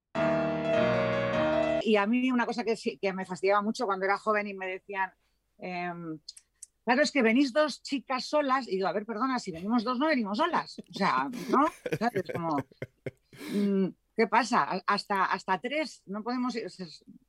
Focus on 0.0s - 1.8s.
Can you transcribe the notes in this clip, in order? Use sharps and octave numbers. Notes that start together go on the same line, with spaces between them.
E2 D#3 G3 A#3 E5
E5
B1 A#2 A#3 D#5
C#5
C#5
D#2 D#3 A#3 D#5
E5
E5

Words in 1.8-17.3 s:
Y a mí una cosa que, que, me fastidiaba mucho cuando era joven y me decían, em, claro, es que venís dos chicas solas, y digo, a ver, perdona, si venimos dos no venimos solas. O sea, ¿no? Como, mm, ¿Qué pasa? Hasta, hasta tres, no podemos ir.